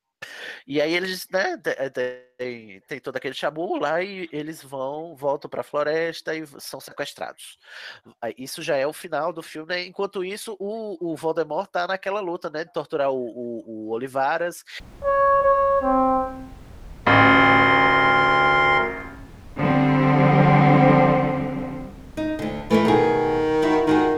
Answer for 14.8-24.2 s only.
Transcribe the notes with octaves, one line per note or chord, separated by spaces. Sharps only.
C#5
C#5
C4
A1 D2 A#4 C6
D3 F3 G3 C4
D#4
D2 D3
E3 A3 A#3 E4
B2 D#3 G4 G#4
D#4 E4 F#4
D#3 F4 F#4 G#4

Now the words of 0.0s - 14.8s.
E aí eles, né, te- tem, tem todo aquele chabu lá e eles vão, voltam pra floresta e são sequestrados. Isso já é o final do filme, né? Enquanto isso, o, o Voldemort tá naquela luta, né, de torturar o, o, o Olivaras,